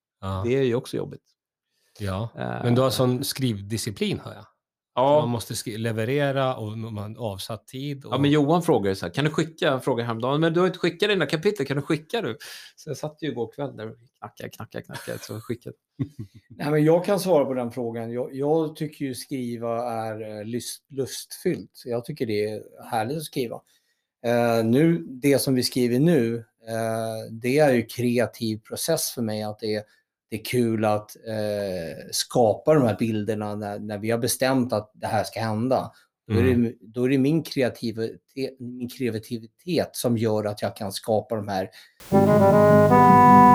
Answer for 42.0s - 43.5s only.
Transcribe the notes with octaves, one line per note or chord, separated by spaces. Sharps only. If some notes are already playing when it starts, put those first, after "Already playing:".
G#1 G3
G#3
G#1
G3
G#1 G#3
G#1
G3 B3
G1
G3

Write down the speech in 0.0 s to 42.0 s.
Ja. Det är ju också jobbigt. Ja. Eh, Men du har sån skrivdisciplin hör jag. Man Ja, måste skri- leverera och man avsatt tid. Och... ja, men Johan frågade så här, kan du skicka, jag frågade häromdagen, men du har inte skickat dina kapitel, kan du skicka du? Så jag satt ju igår kväll där och knackade, knackade, knackade, så skickade. Nej, men jag kan svara på den frågan. Jag, jag tycker ju skriva är eh, lust, lustfyllt. Jag tycker det är härligt att skriva. Eh, nu, det som vi skriver nu, eh, det är ju kreativ process för mig. Att det är, det är kul att eh, skapa de här bilderna när, när vi har bestämt att det här ska hända. Då är Mm. det, då är det min, kreativitet, min kreativitet som gör att jag kan skapa de här